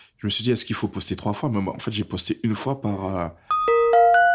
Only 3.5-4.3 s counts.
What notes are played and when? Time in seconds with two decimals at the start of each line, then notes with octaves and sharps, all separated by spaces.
3.51 D#6
3.68 A#4
3.93 F5
4.14 F#6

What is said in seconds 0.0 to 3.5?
je me suis dit est-ce qu'il faut poster trois fois? Mais en fait j'ai posté une fois par euh,